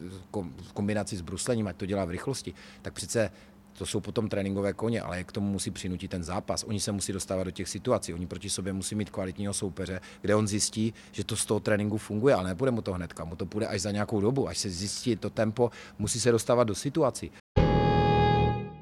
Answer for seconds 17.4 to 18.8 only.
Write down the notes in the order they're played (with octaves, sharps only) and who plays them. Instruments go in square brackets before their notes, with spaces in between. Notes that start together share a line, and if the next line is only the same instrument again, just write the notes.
[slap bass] D#1 D2 E3 [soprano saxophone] G#4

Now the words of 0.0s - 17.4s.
v kombinaci s bruslením, ať to dělá v rychlosti, tak přece to jsou potom tréninkové koně, ale jak k tomu musí přinutit ten zápas. Oni se musí dostávat do těch situací, oni proti sobě musí mít kvalitního soupeře, kde on zjistí, že to z toho tréninku funguje, ale nepůjde mu to hnedka, mu to půjde až za nějakou dobu, až se zjistí to tempo, musí se dostávat do situací.